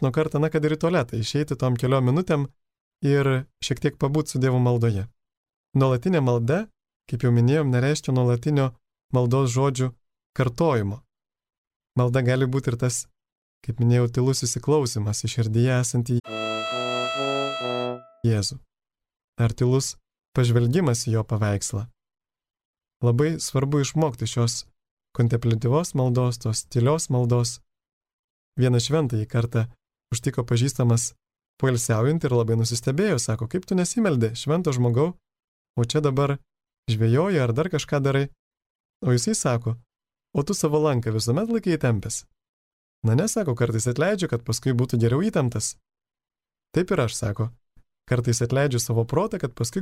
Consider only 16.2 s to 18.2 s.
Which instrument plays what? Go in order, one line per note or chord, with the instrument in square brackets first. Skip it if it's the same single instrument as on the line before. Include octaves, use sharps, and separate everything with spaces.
[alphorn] A2 [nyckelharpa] E5
[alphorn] B2
C#3
B2